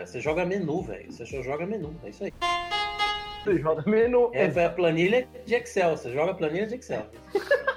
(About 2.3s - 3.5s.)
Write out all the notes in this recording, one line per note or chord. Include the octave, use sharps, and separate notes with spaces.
F4
G#4
G#4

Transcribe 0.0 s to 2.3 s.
Você joga menu, velho. Você só joga menu, é isso aí.